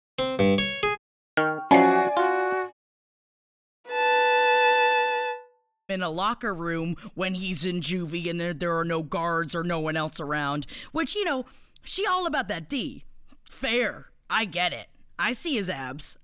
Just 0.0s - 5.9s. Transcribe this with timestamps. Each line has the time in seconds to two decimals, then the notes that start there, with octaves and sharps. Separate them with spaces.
0.19 C4
0.39 G2
0.58 C#5
0.83 G#4
1.37 D#3 G5 C#6 F6
1.71 F3 F#3 C#4 F#4 D5 E5 G#5 C7
2.17 F4 F#4
3.91 B4 A5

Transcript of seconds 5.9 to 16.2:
in a locker room when he's in juvie and there there are no guards or no one else around. Which you know she all about that D. Fair, I get it. I see his abs.